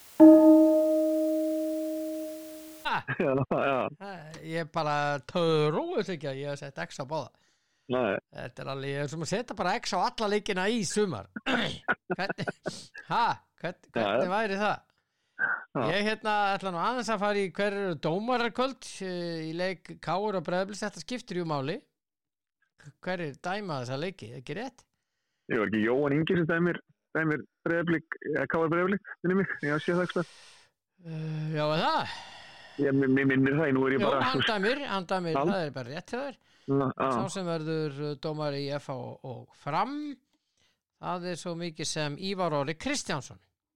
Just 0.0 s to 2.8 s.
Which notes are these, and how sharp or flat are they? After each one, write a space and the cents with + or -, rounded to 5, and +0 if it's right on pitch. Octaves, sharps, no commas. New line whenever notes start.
D#4 +35 D#5 +0